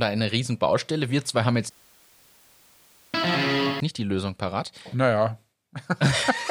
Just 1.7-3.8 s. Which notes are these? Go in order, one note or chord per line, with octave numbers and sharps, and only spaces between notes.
E4
F3
C#3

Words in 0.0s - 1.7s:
da eine riesen Baustelle. Wir zwei haben jetzt